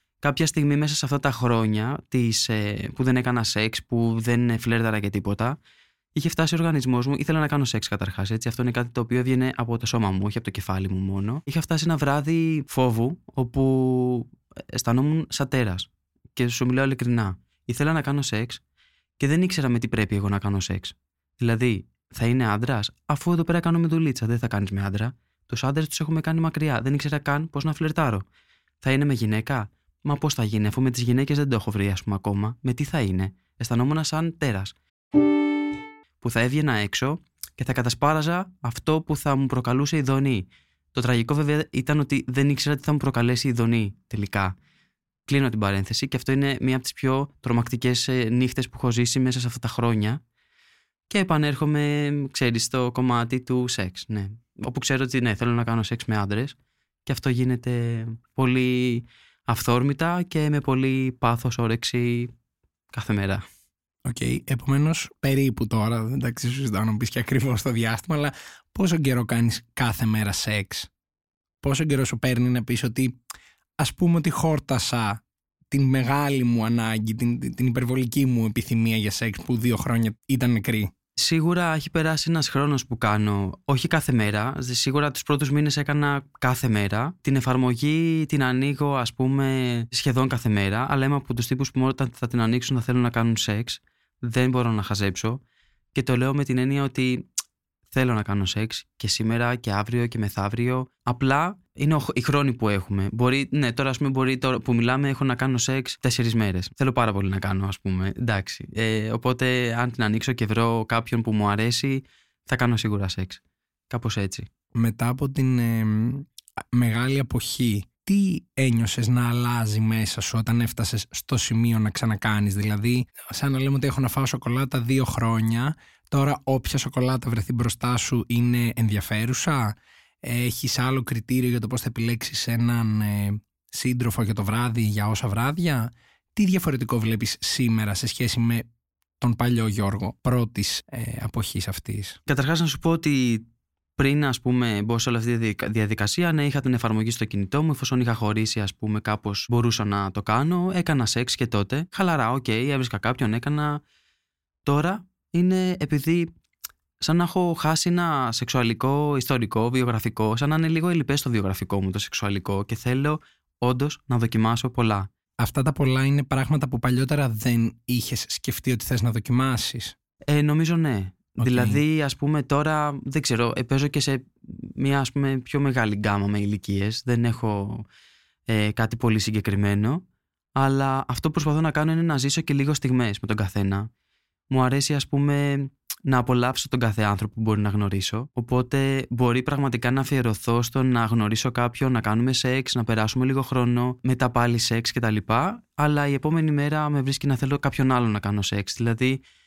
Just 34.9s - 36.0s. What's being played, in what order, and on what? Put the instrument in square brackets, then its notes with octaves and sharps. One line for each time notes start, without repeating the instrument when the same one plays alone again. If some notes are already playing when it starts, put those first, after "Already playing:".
[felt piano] D4 G4 [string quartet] A4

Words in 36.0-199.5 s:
που θα έβγαινα έξω και θα κατασπάραζα αυτό που θα μου προκαλούσε η δονή. Το τραγικό βέβαια ήταν ότι δεν ήξερα τι θα μου προκαλέσει η δονή τελικά. Κλείνω την παρένθεση και αυτό είναι μία από τις πιο τρομακτικές ε, νύχτες που έχω ζήσει μέσα σε αυτά τα χρόνια και επανέρχομαι, ξέρεις, στο κομμάτι του σεξ, ναι. Όπου ξέρω ότι ναι, θέλω να κάνω σεξ με άντρες και αυτό γίνεται πολύ αυθόρμητα και με πολύ πάθος όρεξη κάθε μέρα. OK, okay. επομένως περίπου τώρα, εντάξει, σου συζητάω να πεις και ακριβώς το διάστημα, αλλά πόσο καιρό κάνεις κάθε μέρα σεξ, πόσο καιρό σου παίρνει να πεις ότι ας πούμε ότι χόρτασα την μεγάλη μου ανάγκη, την, την υπερβολική μου επιθυμία για σεξ που δύο χρόνια ήταν νεκρή; Σίγουρα έχει περάσει ένας χρόνος που κάνω, όχι κάθε μέρα. Σίγουρα τους πρώτους μήνες έκανα κάθε μέρα. Την εφαρμογή την ανοίγω, ας πούμε, σχεδόν κάθε μέρα. Αλλά είμαι από τους τύπους που όταν θα την ανοίξουν θα θέλουν να κάνουν σεξ δεν μπορώ να χαζέψω και το λέω με την έννοια ότι θέλω να κάνω σεξ και σήμερα και αύριο και μεθαύριο. Απλά είναι οι χρόνοι που έχουμε. Μπορεί, ναι, τώρα, ας πούμε, μπορεί τώρα που μιλάμε, έχω να κάνω σεξ τέσσερις μέρες. Θέλω πάρα πολύ να κάνω, ας πούμε. Εντάξει. Ε, οπότε, αν την ανοίξω και βρω κάποιον που μου αρέσει, θα κάνω σίγουρα σεξ. Κάπως έτσι. Μετά από την ε, μεγάλη αποχή τι ένιωσες να αλλάζει μέσα σου όταν έφτασες στο σημείο να ξανακάνεις; Δηλαδή, σαν να λέμε ότι έχω να φάω σοκολάτα δύο χρόνια, τώρα όποια σοκολάτα βρεθεί μπροστά σου είναι ενδιαφέρουσα; Έχεις άλλο κριτήριο για το πώς θα επιλέξεις έναν ε, σύντροφο για το βράδυ, για όσα βράδια; Τι διαφορετικό βλέπεις σήμερα σε σχέση με τον παλιό Γιώργο προ της ε, αποχής αυτής; Καταρχάς να σου πω ότι πριν ας πούμε μπω σε όλη αυτή τη διαδικασία, ναι, είχα την εφαρμογή στο κινητό μου, εφόσον είχα χωρίσει ας πούμε κάπως μπορούσα να το κάνω, έκανα σεξ και τότε, χαλαρά, OK, okay, έβρισκα κάποιον, έκανα. Τώρα είναι επειδή σαν να έχω χάσει ένα σεξουαλικό ιστορικό, βιογραφικό, σαν να είναι λίγο ελλειπές στο βιογραφικό μου το σεξουαλικό και θέλω όντως να δοκιμάσω πολλά. Αυτά τα πολλά είναι πράγματα που παλιότερα δεν είχες σκεφτεί ότι θες να δοκιμάσεις; Ε, νομίζω ναι. Δηλαδή, ας πούμε, τώρα δεν ξέρω, ε, παίζω και σε μια ας πούμε, πιο μεγάλη γκάμα με ηλικίες. Δεν έχω ε, κάτι πολύ συγκεκριμένο. Αλλά αυτό που προσπαθώ να κάνω είναι να ζήσω και λίγο στιγμές με τον καθένα. Μου αρέσει ας πούμε να απολαύσω τον κάθε άνθρωπο που μπορεί να γνωρίσω. Οπότε μπορεί πραγματικά να αφιερωθώ στο να γνωρίσω κάποιον, να κάνουμε σεξ, να περάσουμε λίγο χρόνο, μετά πάλι σεξ κτλ. Αλλά η επόμενη μέρα με βρίσκει να θέλω κάποιον άλλο να κάνω σεξ. Δηλαδή,